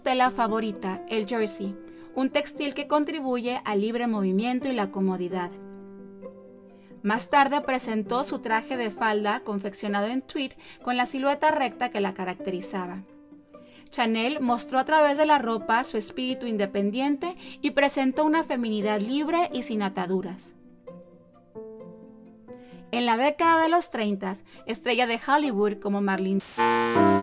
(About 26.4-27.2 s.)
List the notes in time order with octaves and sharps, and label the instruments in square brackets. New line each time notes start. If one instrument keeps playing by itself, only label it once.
[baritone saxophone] A#2 [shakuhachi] A5
[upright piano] G2 [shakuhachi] E4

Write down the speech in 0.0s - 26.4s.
tela favorita, el jersey, un textil que contribuye al libre movimiento y la comodidad. Más tarde presentó su traje de falda confeccionado en tweed con la silueta recta que la caracterizaba. Chanel mostró a través de la ropa su espíritu independiente y presentó una feminidad libre y sin ataduras. En la década de los 30, estrellas de Hollywood como Marlene